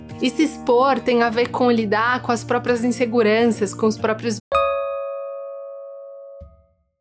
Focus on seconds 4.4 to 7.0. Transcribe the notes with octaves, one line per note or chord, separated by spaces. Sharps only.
C#5 E5 D#6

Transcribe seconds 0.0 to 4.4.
E se expor tem a ver com lidar com as próprias inseguranças, com os próprios